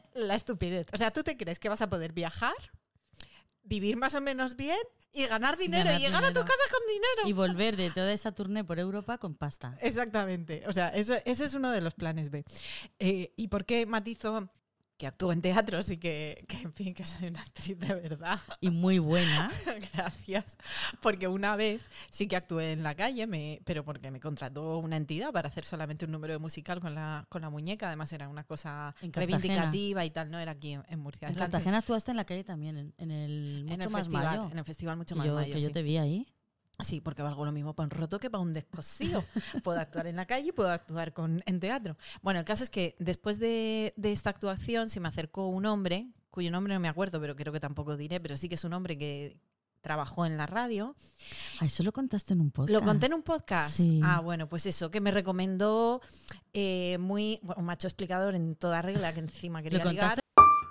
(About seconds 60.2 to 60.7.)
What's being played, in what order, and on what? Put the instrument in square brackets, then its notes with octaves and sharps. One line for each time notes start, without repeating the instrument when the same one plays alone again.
[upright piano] D6